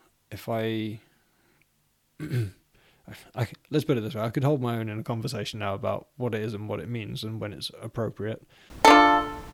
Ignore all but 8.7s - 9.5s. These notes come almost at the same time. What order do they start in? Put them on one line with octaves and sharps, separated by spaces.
A4 D4 F4